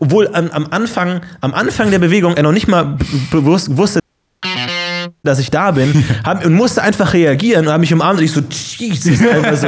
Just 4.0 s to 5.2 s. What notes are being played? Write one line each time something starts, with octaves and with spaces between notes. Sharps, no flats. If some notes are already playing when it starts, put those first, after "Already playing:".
F#3
B2
F3